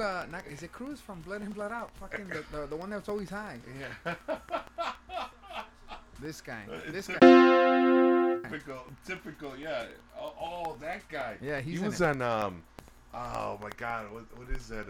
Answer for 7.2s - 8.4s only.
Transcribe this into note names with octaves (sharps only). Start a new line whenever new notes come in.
C4 F4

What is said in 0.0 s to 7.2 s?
Uh, not, is it Cruz from Blood In Blood Out? Fucking the, the, the one that's always high. Yeah. This guy. Uh, This guy.